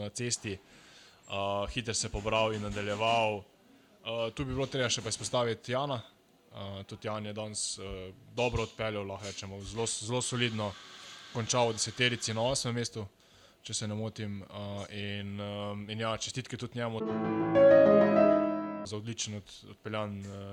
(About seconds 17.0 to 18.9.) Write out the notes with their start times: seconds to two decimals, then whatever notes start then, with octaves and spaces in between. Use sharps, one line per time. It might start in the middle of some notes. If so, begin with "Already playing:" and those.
Already playing: E3 A3
17.09 A2
17.24 E3
17.40 A2
17.55 C#4 C#5
17.71 E3 D#5
17.85 G#3 D#5
18.01 E4 D#5
18.16 D#4 E5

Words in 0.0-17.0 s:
na cesti, uh, hiter se pobral in nadaljeval. Uh, tu bi bilo treba še pa izpostaviti Jana. Uh, tudi Jan je danes uh, dobro odpeljal, lahko rečemo, zelo, zelo solidno končal v deseterici na osmem mestu če se ne motim. Uh, in, um, in ja, čestitke tudi njemu